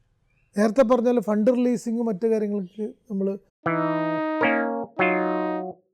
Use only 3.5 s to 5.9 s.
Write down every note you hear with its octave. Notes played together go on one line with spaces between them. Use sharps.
E3 D#4
A#3 C#4 A#4
F#3 D#4 F4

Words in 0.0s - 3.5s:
നേരത്തെ പറഞ്ഞാൽ ഫണ്ട് റിലീസിങ്ങും മറ്റു കാര്യങ്ങൾക്ക് നമ്മൾ